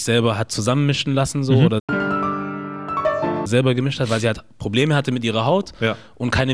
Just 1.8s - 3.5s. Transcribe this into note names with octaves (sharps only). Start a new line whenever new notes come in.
D3 G3 F6
F6
E6
D6
E6
C#6
D5
D3 F3 A3 A5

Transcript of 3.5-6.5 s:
selber gemischt hat, weil sie halt Probleme hatte mit ihrer Haut Ja. und keine